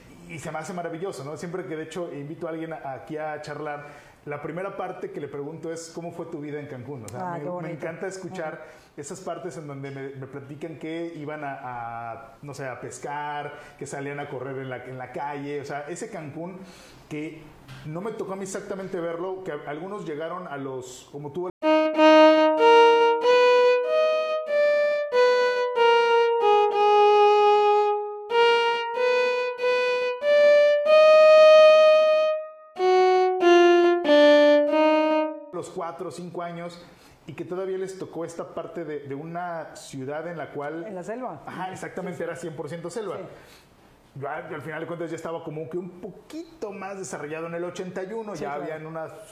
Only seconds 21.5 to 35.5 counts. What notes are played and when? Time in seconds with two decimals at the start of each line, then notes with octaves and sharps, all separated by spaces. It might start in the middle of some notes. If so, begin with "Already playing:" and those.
21.63 D#4
21.96 D#4
22.59 A#4
23.23 B4
23.87 D#5
24.50 D5
25.14 B4
25.78 A#4
26.42 G#4
26.73 G#4
28.32 A#4
28.96 B4
29.60 B4
30.23 D5
30.87 D#5
32.78 F#4
33.42 F4
34.06 D4
34.70 D#4